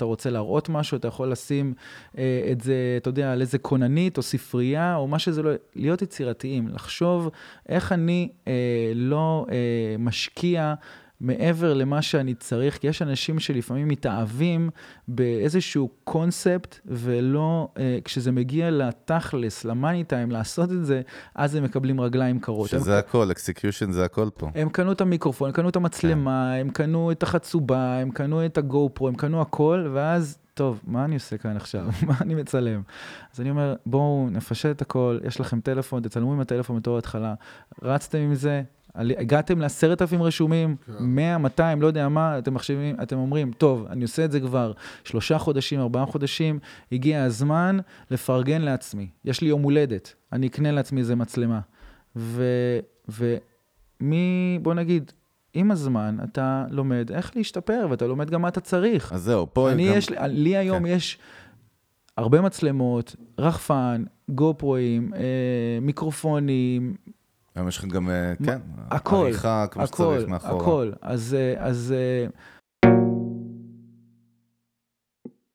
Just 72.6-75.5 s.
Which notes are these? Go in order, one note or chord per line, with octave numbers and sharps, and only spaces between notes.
A#2 F#3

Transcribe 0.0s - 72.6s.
רוצה להראות משהו, אתה יכול לשים אה, את זה, אתה יודע, על איזה כוננית או ספרייה או מה שזה לא, להיות יצירתיים, לחשוב איך אני אה, לא אה, משקיע מעבר למה שאני צריך, כי יש אנשים שלפעמים מתאהבים באיזשהו קונספט, ולא, אה, כשזה מגיע לתכלס, ל money time, לעשות את זה, אז הם מקבלים רגליים קרות. שזה הם, הכל, execution זה הכל פה. הם קנו את המיקרופון, הם קנו את המצלמה, כן. הם קנו את החצובה, הם קנו את ה GoPro, הם קנו הכל, ואז טוב, מה אני עושה כאן עכשיו? מה אני מצלם? אז אני אומר, בואו נפשט את הכל, יש לכם טלפון, תצלמו עם הטלפון בתור התחלה. רצתם עם זה, הגעתם לעשרת אלפים רשומים, כן. 100, 200, לא יודע מה, אתם מחשבים, אתם אומרים, טוב, אני עושה את זה כבר שלושה חודשים, ארבעה חודשים, הגיע הזמן לפרגן לעצמי. יש לי יום הולדת, אני אקנה לעצמי איזה מצלמה. ומי, בוא נגיד, עם הזמן אתה לומד איך להשתפר, ואתה לומד גם מה אתה צריך. אז זהו, פה אני גם... יש, לי היום כן. יש הרבה מצלמות, רחפן, גו פרואים, אה, מיקרופונים, היום יש לך גם, אה, כן, הכל, עריכה כמו שצריך מאחורה. הכל, אז, אה, אז אה,